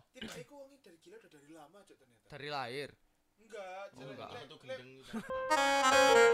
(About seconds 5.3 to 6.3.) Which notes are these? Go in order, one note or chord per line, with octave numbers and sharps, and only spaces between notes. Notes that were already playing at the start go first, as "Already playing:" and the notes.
Already playing: C5
D#4
C#4
C4
C#4 C5
A#4
A#3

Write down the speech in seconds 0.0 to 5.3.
Tiba iku wongi dari gila udah dari lama aja ternyata. Dari lahir. Enggak, Oh, jelek- enggak. lek- Itu gendeng